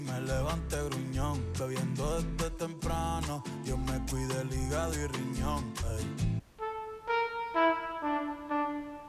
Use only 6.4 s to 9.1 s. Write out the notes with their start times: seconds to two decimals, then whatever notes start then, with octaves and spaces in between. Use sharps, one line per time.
6.60 A4
7.08 A#4
7.55 E4
8.03 D4
8.50 D4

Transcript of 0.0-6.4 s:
me levanté gruñón. Bebiendo desde temprano, yo me cuide el hígado y riñón. Ey,